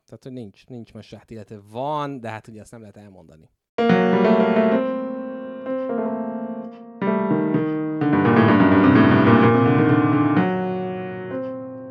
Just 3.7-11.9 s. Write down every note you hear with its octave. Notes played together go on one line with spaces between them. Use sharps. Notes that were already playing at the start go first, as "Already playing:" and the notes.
A#3
F#3
G3
A3
A#3
A3
C4
C4
A#3
A3
A#3
G3
A3
D#3
D#3
D3
G2
A#2
A2
G2
F#2
G2
C3
A2
G2
A#2
A#2
C3
D3
D#3
D3
D3
F#3
C4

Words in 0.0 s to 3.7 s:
Tehát, hogy nincs, nincs most hát, illetve van, de hát ugye azt nem lehet elmondani.